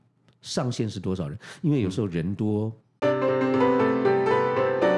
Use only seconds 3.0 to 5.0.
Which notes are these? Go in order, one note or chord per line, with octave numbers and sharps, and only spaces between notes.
C3 D4 D5
C4 C5
C3
C4 C5
C3
B3 B4
C3 A3 A4
C3 G3 G4
A4
C3 B3 B4
C3 C4 C5
F#3 D4 D5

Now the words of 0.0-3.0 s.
上线是多少人，因为有时候人多